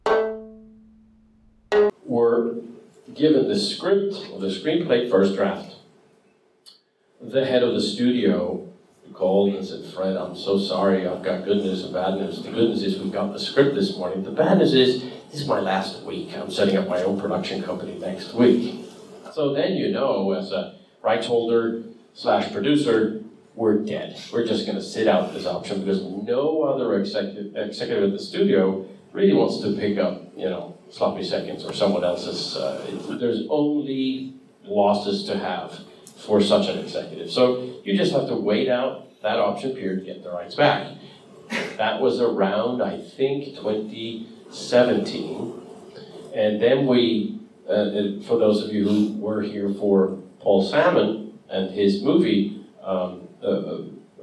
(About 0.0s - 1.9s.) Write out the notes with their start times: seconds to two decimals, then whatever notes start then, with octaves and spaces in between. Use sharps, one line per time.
0.06 A3
1.72 G#3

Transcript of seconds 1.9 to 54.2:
were given the script or the screenplay first draft, the head of the studio called and said, Fred, I'm so sorry, I've got good news and bad news. The good news is we've got the script this morning. The bad news is this is my last week. I'm setting up my own production company next week. So then you know, as a rights holder slash producer, we're dead. We're just going to sit out this option because no other executive, executive at the studio really wants to pick up, you know, sloppy seconds or someone else's. Uh, there's only losses to have for such an executive. So you just have to wait out that option period to get the rights back. That was around, I think, 2017. And then we, uh, for those of you who were here for Paul Sammon and his movie um, uh, uh